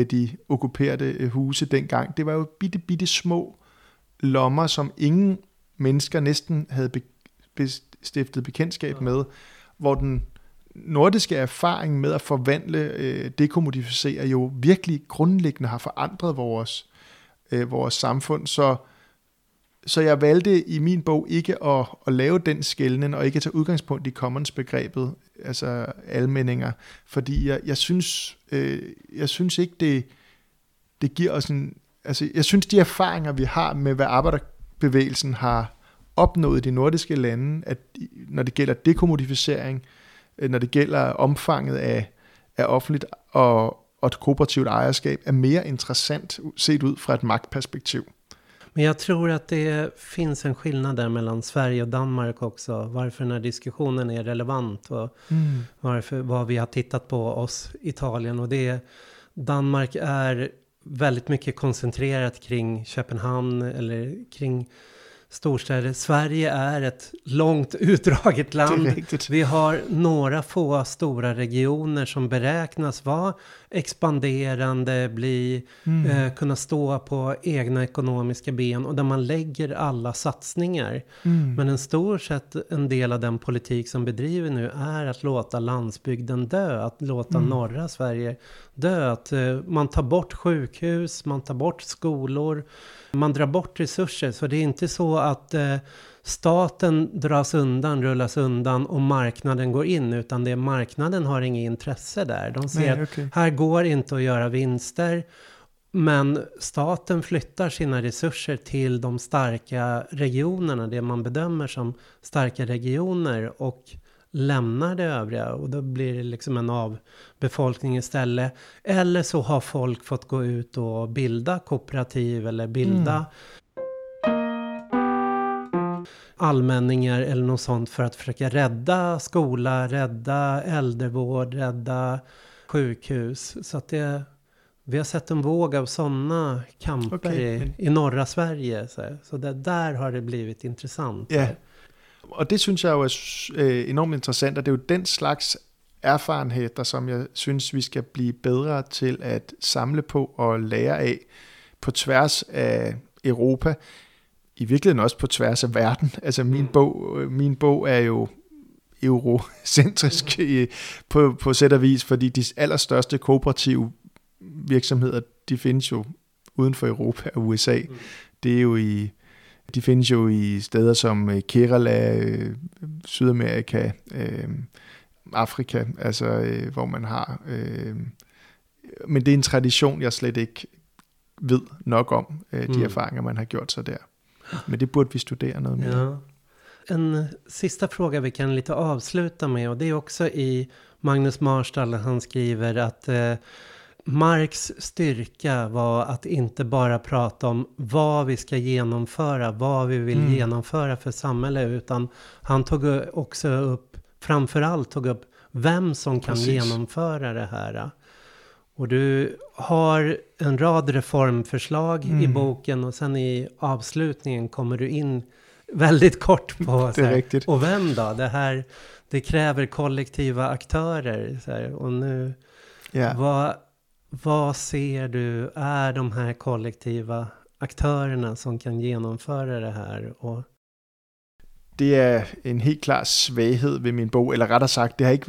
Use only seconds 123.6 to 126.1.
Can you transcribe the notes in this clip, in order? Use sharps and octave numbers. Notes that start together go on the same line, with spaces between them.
C5
A#3 D#5
B3 G4
F3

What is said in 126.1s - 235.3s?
allmänningar eller något sånt för att försöka rädda skola, rädda äldrevård, rädda sjukhus. Så att det, vi har sett en våg av sådana kamper okay. i, i norra Sverige. Så, så det, där har det blivit intressant. Ja, og det synes jeg jo er øh, enormt interessant, og det er jo den slags erfarenheder, som jeg synes, vi skal blive bedre til at samle på og lære af på tværs af Europa i virkeligheden også på tværs af verden. Altså min, mm. bog, min bog er jo eurocentrisk i, på, på sæt og vis, fordi de allerstørste kooperative virksomheder, de findes jo uden for Europa og USA. Mm. Det er jo i, de findes jo i steder som øh, Kerala, øh, Sydamerika, øh, Afrika, altså øh, hvor man har... Øh, men det er en tradition, jeg slet ikke ved nok om, øh, de mm. erfaringer, man har gjort sig der. Men det borde vi studera något mer. Ja. En sista fråga vi kan lite avsluta med och det är också i Magnus Marstall han skriver att eh, Marx styrka var att inte bara prata om vad vi ska genomföra, vad vi vill mm. genomföra för samhälle, utan han tog också upp, framförallt tog upp vem som kan Precis. genomföra det här. Och du har en rad reformförslag mm. i boken och sen i avslutningen kommer du in väldigt kort på så här, och vem då? Det här, det kräver kollektiva aktörer. Så här, och nu, yeah. vad, vad ser du är de här kollektiva aktörerna som kan genomföra det här? Och... Det er en helt klar svaghed ved min bog, eller rettere sagt, det har ikke